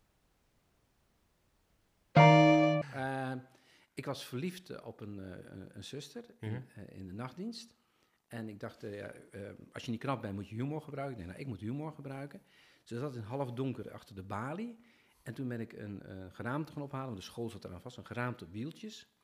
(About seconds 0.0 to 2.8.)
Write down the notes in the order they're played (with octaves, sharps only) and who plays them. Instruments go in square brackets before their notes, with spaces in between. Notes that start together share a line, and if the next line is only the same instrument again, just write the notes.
[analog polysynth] D#3 [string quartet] D5 [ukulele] F5 A#5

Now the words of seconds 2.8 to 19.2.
Eh, ik was verliefd eh, op een, eh, een, een zuster in, Ja. eh, in de nachtdienst. En ik dacht, ja, als je niet knap bent, moet je humor gebruiken. Nee, nou, ik moet humor gebruiken. Ze zat in half donker achter de balie. En toen ben ik een eh, geraamte gaan ophalen, want de school zat eraan vast. Een geraamte op wieltjes.